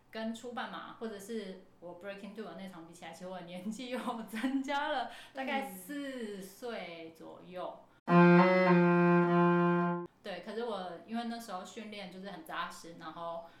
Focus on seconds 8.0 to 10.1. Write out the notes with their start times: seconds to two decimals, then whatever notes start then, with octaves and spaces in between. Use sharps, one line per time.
8.09 F3
8.38 F#3
8.67 F3
9.26 F3